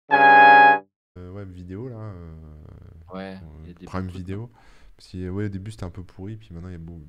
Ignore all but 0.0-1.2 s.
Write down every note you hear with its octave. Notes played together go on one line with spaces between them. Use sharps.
G2 C#3 G#5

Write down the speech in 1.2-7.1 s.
Web Vidéo, là. Ouais, il y a des Prime Vidéo. Parce que, ouais, au début, c'était un peu pourri, puis maintenant, il y a beau-